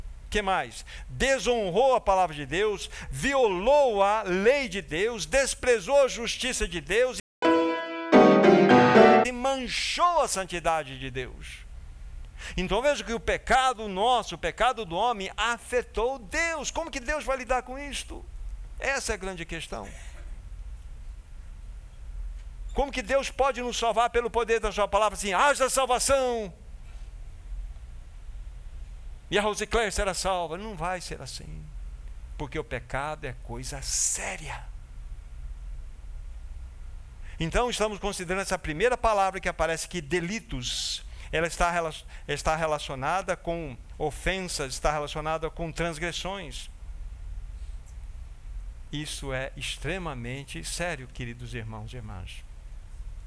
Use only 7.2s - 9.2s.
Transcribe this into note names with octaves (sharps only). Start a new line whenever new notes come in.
E4 B4
D#3 G3 A3 B3 C#4 D#4
D#3 F#3 G3 F4
G1 B2 B3 G6
A3 A#3 F#4 D5 E5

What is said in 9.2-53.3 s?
e manchou a santidade de Deus. Então veja que o pecado nosso, o pecado do homem, afetou Deus. Como que Deus vai lidar com isto? Essa é a grande questão. Como que Deus pode nos salvar pelo poder da Sua palavra assim? Haja salvação. E a Rosicléia será salva. Não vai ser assim. Porque o pecado é coisa séria. Então, estamos considerando essa primeira palavra que aparece aqui, delitos. Ela está, está relacionada com ofensas, está relacionada com transgressões. Isso é extremamente sério, queridos irmãos e irmãs.